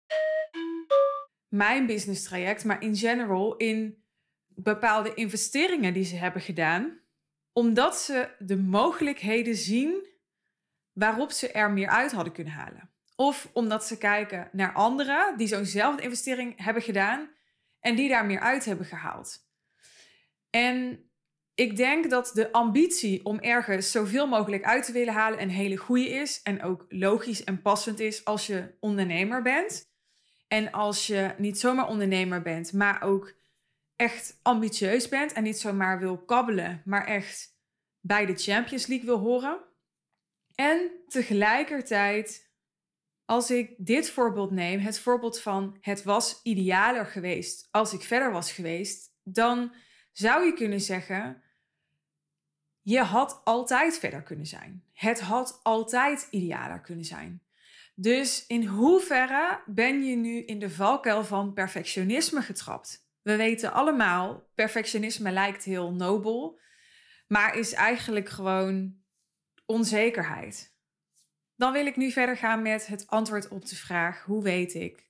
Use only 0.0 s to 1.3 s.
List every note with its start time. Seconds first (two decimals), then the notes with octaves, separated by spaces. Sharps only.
0.10 D#5
0.54 E4
0.91 C#5 D6